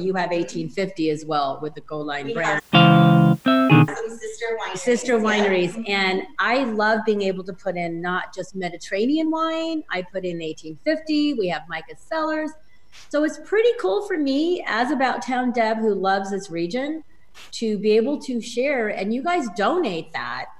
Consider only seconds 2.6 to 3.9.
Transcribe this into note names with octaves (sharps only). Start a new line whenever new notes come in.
C#2 E3 C5 F5
C4 E5
B2 D3 D#3 G#4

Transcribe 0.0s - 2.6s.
you have mm-hmm. 1850 as well with the Go Line we brand.